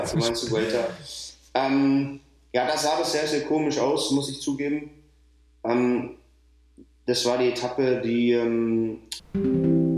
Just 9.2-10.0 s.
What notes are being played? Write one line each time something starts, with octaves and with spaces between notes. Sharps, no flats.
G3
C4
E3
E4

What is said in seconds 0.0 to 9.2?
du meinst die Vuelta. Ähm, ja, da sah das sehr, sehr komisch aus, muss ich zugeben. Ähm, das war die Etappe, die ähm,